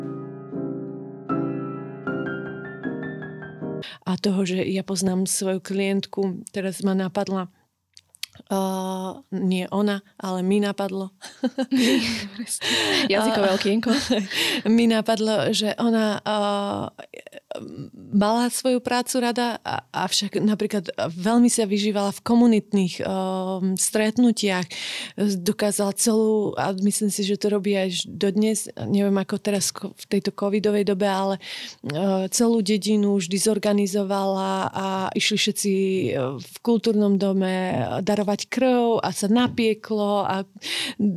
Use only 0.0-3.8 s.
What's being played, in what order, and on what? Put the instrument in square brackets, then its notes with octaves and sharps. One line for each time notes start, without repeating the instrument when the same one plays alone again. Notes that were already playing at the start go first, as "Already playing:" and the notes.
Already playing: [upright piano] C#3 E3 G3 C4 D#6
C#3 E3 G3 C4
C#3 E3 G3 C4 E6
C#3 E3 G3 C4 F6
G6
G6
A6
C3 D#3 G3 A#3 G#6
A6
G#6
G6
C3 D#3 G3 A#3